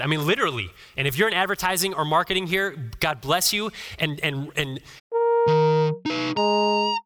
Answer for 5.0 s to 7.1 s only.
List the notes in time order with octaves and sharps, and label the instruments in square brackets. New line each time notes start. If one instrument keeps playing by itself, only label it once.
[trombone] A#4
[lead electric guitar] D#3
D#4 B4
[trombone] G#3 [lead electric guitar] A#5